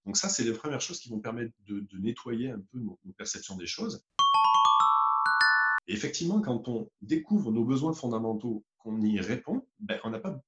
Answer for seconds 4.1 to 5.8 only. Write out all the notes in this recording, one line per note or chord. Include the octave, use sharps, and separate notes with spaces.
C#6
A5
B5
C#6
D6
E6
F#6
F#6 A6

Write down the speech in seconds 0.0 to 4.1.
Donc ça, c'est les premières choses qui vont permettre de, nettoyer un peu nos, nos perceptions des choses.